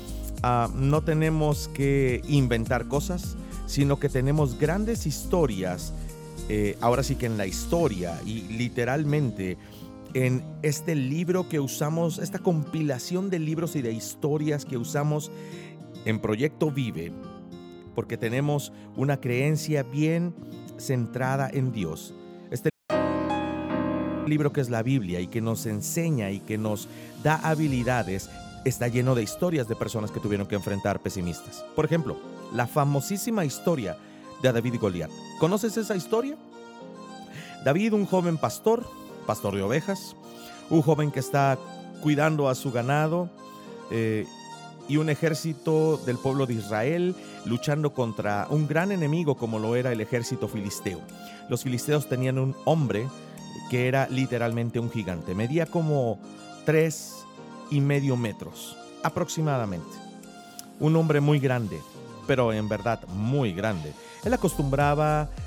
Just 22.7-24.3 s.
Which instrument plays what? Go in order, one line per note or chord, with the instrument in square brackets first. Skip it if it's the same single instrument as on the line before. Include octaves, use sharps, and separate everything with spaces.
[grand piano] E2 B2 G3 C4 D#4 D#5
G#5
E2 B2 G3 C4 D#4